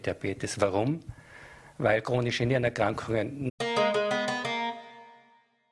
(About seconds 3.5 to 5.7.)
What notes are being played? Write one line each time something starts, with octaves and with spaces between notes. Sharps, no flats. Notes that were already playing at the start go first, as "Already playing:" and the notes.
A#3
G#3
G#3
B3
B3
A#3